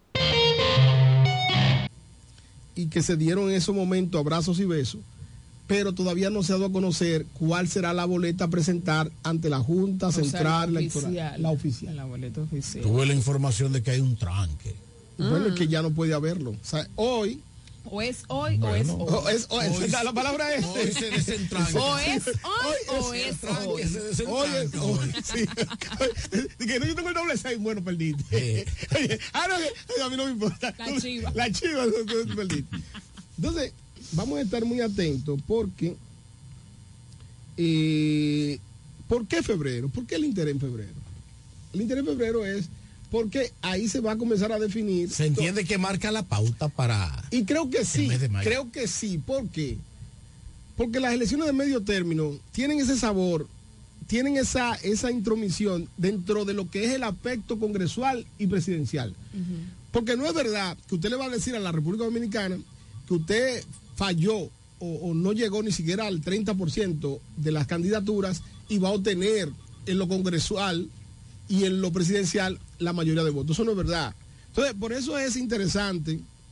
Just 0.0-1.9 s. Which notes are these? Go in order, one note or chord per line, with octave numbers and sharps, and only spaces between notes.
D#2 C5
A#4
A4 C5
C3
F#5
C2 F#4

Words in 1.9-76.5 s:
y que se dieron en ese momento abrazos y besos, pero todavía no se ha dado a conocer cuál será la boleta a presentar ante la Junta O sea, Central la Electoral. oficial. La oficial. La boleta oficial. Tuve la información de que hay un tranque. Bueno, Ah. es que ya no puede haberlo. O sea, hoy O es hoy o es hoy. O es, o es- Hoy- la palabra es. hoy se desentranca. O es hoy o es hoy. se desentranca Hoy es hoy. Sí. que no, yo tengo el doble seis, bueno, perdiste. Oye, ah, no, que- a mí no me importa. La chiva. La chiva, perdiste. Entonces, vamos a estar muy atentos porque. eh, ¿Por qué febrero? ¿Por qué el interés en febrero? El interés en febrero es porque ahí se va a comenzar a definir. Se entiende que marca la pauta para. Y creo que sí, creo que sí. ¿Por qué? Porque las elecciones de medio término tienen ese sabor, tienen esa, esa intromisión dentro de lo que es el aspecto congresual y presidencial. Porque no es verdad que usted le va a decir a la República Dominicana que usted falló o, o no llegó ni siquiera al 30% de las candidaturas y va a obtener en lo congresual y en lo presidencial la mayoría de votos. Eso no es verdad. Entonces, por eso es interesante